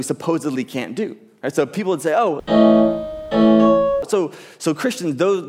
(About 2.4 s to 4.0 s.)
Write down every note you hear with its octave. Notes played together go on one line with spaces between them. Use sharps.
E3 A3 C#4 D#4
E3 A3 C#4 A4
C#5